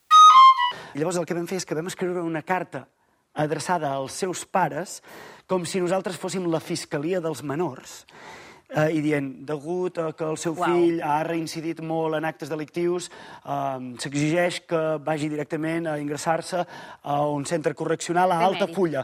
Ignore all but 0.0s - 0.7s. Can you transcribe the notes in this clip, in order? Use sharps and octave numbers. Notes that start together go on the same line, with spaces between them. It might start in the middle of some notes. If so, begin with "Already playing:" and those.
D#6
B5
C6
B5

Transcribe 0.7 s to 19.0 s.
llavors el que vam fer és que vam escriure una carta adreçada als seus pares com si nosaltres fóssim la fiscalia dels menors eh, i dient, degut a que el seu Uau. fill ha reincidit molt en actes delictius, eh, s'exigeix que vagi directament a ingressar-se a un centre correccional a Té Alta mèrit, Fulla.